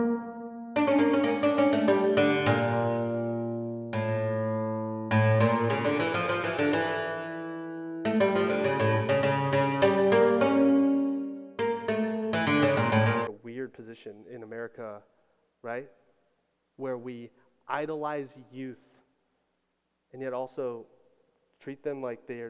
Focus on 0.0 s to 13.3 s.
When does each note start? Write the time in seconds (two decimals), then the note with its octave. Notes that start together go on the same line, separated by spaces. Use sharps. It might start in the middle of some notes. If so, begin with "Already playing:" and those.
Already playing: A#3
0.76 D4
0.87 C#4
0.99 A#3
1.13 C#4
1.24 A#3
1.28 C#4
1.43 D4
1.58 C#4
1.73 A3
1.88 G3
2.17 D3
2.46 A#2
3.93 A2
5.11 A2
5.40 A#2
5.70 C#3
5.85 D3
6.00 E3
6.14 F3
6.29 F3
6.44 E3
6.59 D3
6.73 E3
8.05 A3
8.20 G3
8.35 F3
8.50 D3
8.64 C#3
8.80 A2
9.09 C#3
9.23 C#3
9.53 C#3
9.82 G3
10.12 A#3
10.41 C#4
11.59 A#3
11.88 A3
12.33 E3
12.47 D3
12.62 C#3
12.77 A#2
12.92 A2
13.06 A#2